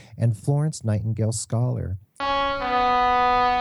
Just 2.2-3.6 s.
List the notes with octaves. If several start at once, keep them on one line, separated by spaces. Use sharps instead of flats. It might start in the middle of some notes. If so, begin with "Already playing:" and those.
Already playing: C#4
B3